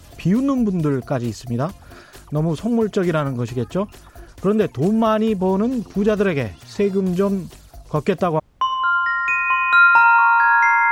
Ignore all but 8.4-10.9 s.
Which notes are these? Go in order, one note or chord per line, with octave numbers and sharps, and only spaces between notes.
C6
F6
A#6
D#7
C6
F6
A#5
C#6
G#6
C7